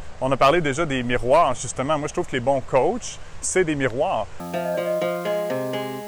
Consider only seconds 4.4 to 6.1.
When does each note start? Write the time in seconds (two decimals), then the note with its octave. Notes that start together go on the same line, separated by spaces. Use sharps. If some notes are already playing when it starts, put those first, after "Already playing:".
Already playing: F2
4.54 F3 E5
4.65 D#5
4.74 F3 D5
4.86 D#5
5.02 F3
5.25 G#3 D#5
5.50 C3
5.73 G#3